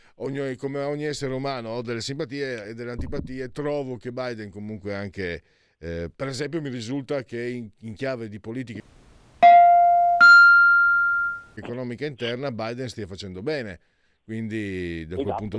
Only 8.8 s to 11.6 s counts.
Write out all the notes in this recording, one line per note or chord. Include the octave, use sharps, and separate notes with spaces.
F5
F6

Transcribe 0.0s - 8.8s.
ogni, come ogni essere umano ho delle simpatie e delle antipatie, trovo che Biden comunque anche, eh, per esempio mi risulta che in, in, chiave di politica